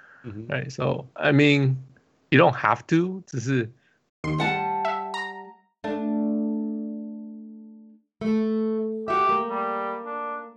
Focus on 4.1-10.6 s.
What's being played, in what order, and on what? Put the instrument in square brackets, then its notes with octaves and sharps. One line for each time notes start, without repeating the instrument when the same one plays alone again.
[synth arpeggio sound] D#2 C6
[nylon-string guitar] G3 F#5 A5
[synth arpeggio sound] E5
A#5
[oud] A3 D4
[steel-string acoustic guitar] A3
[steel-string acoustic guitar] F#4 E5 [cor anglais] G4
[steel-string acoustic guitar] A#3
[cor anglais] G3
D4